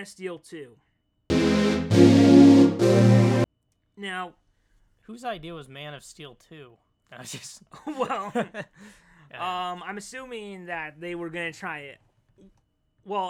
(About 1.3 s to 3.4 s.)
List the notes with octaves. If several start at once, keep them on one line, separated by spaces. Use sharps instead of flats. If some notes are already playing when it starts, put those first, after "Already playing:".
Already playing: E2 E3 G#3 C4
G#2 F3 A#3 C#4
A#2 G3 C4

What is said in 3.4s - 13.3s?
Now, Whose idea was Man of Steel 2? I was just well, um, I'm assuming that they were gonna try it. Well,